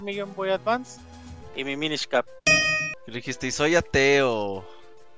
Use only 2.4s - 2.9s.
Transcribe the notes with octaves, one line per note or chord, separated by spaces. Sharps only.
D#5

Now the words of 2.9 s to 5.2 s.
Y dijiste, y soy ateo.